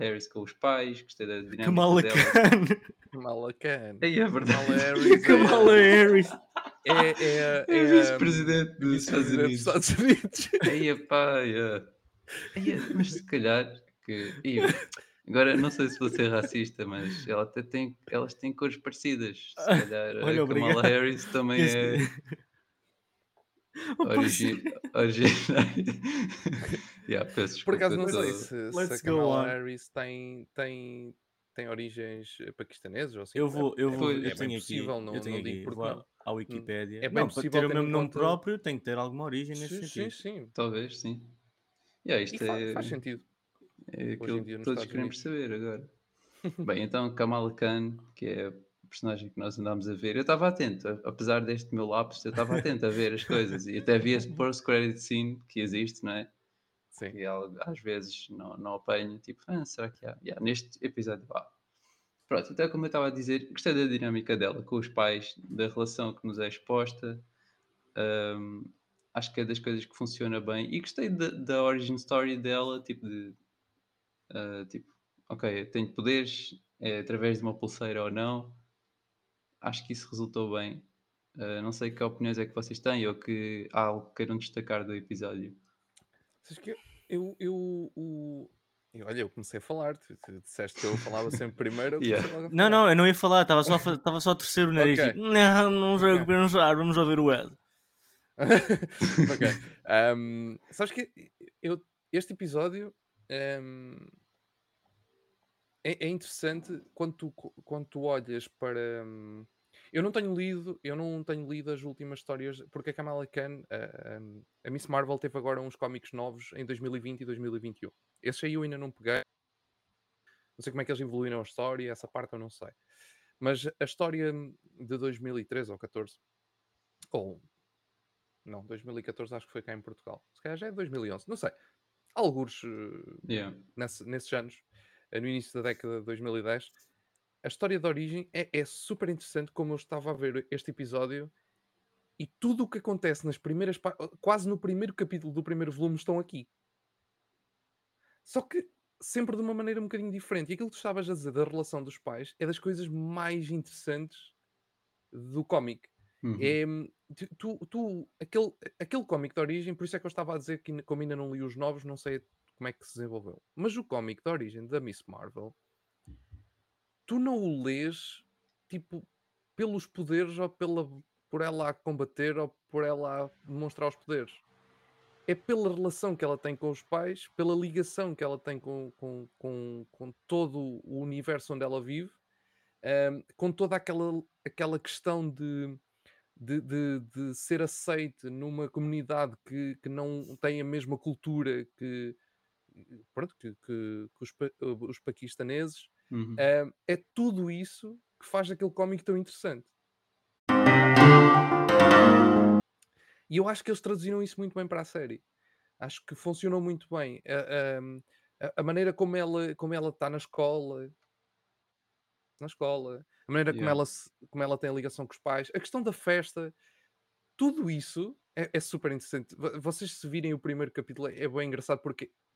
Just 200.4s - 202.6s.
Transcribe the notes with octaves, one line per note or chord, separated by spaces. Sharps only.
G#2 C4
C3 D5
F5
C3
D3 F4
F4
G5
F4
G#2 C5
G2
F4
G#2
A#3
F4
G#3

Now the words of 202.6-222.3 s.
E eu acho que eles traduziram isso muito bem para a série. Acho que funcionou muito bem. A, ahm, a- a maneira como ela como ela está na escola, na escola, a maneira como, Yeah. ela se- como ela tem a ligação com os pais, a questão da festa, tudo isso é, é super interessante. Vo- Vocês se virem o primeiro capítulo é, é bem engraçado porque